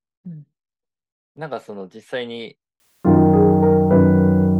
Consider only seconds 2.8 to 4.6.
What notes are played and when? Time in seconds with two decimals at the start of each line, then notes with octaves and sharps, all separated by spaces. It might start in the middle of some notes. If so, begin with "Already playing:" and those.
3.04 F#2 D#3 F4
3.33 G#4
3.62 A#4
3.91 F#2 D#3 B4